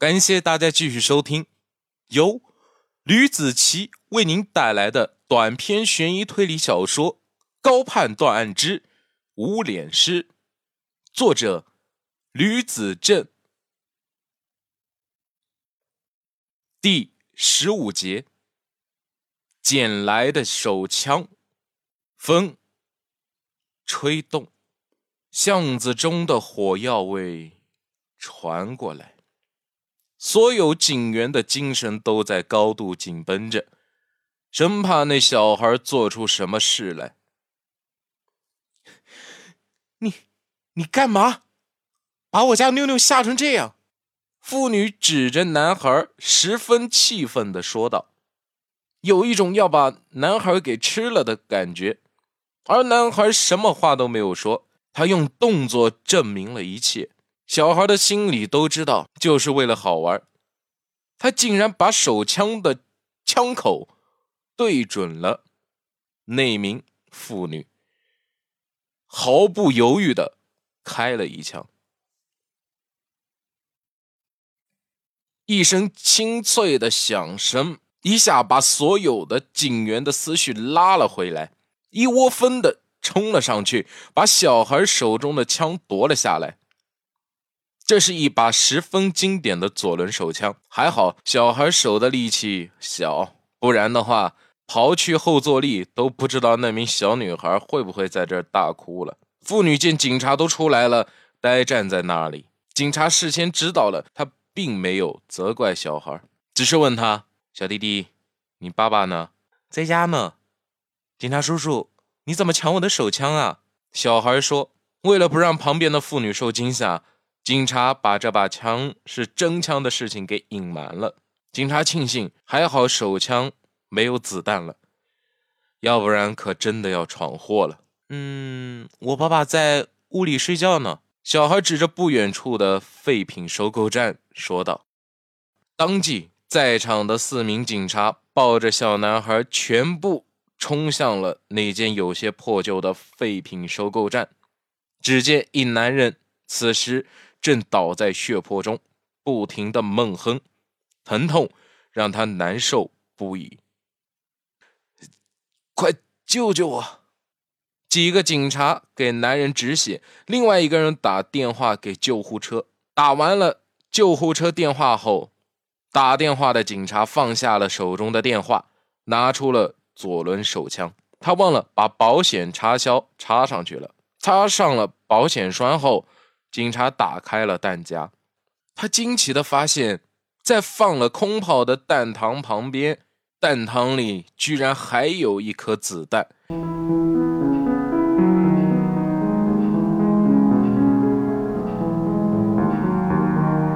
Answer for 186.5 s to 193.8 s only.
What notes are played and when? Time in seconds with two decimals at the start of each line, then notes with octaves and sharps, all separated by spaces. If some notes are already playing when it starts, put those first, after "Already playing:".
Already playing: E3
186.63 E4
186.89 E3
187.15 B3
187.41 C#3
187.66 B3
187.92 E4
188.18 F#3
188.44 D#3
188.70 B3
188.96 D#4
189.21 G#3
189.47 D#2
189.74 E3
189.99 G#3
190.25 C#3
190.51 B2
190.76 C#4
191.03 G#4
191.28 A3
191.55 B1
191.80 E3
192.07 G#3
192.33 A2
192.58 D#2
192.84 F#3
193.10 D#2
193.36 D#3